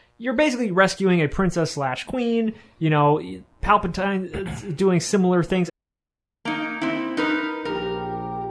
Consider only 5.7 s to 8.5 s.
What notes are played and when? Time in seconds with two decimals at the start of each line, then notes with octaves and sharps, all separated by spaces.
6.45 A#3 D#4
6.82 C4 E4
7.17 D#4 A#4 B4
7.65 A#1 G4 A#4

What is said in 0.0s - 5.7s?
You're basically rescuing a princess slash queen. You know, Palpatine doing similar things.